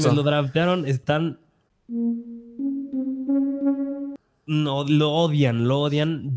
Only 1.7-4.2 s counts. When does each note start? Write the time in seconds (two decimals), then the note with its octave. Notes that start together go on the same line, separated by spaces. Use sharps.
1.91 A#3
2.59 C#4
2.93 C4
3.28 C#4
3.61 C#4